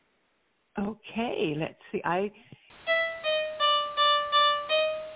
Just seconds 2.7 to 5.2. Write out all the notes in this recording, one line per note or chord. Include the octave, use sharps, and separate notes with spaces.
E5
D#5
D5
D5
D5
D#5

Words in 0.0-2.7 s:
Okay, let's see. I